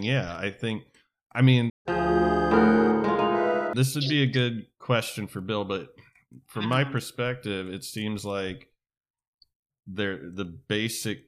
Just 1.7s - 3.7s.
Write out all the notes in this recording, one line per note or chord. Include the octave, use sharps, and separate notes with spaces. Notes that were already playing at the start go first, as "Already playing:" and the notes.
D2 F3 G#4 G6
A2 A#4 F#5
G#3 F4
D#4
B4 E5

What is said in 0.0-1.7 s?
yeah, I think. I mean,